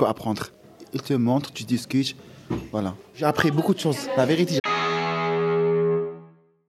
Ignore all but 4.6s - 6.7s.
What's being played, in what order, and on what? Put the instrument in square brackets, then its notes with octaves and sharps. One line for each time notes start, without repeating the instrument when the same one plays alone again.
[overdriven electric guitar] E2 G#4